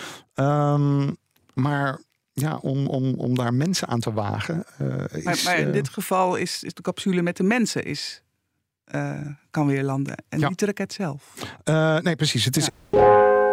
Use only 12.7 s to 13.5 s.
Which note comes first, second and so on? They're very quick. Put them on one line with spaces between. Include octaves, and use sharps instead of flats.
G#4 C5 F#5